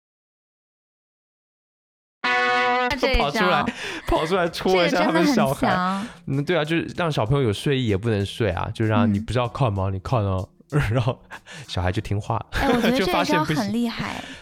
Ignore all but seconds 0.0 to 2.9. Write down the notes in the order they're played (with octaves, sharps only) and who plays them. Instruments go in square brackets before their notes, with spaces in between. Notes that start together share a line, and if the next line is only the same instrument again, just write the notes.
[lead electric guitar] B3 [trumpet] F#4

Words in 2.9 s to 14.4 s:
时不时就这一跑出来，跑出来戳这个一下他们小孩。嗯，对啊，就是让小朋友有睡意也不能睡啊，就让嗯你不知道看吗？你看哦，然后小孩就听话。哎，我觉得 就这一招发现不行很厉害，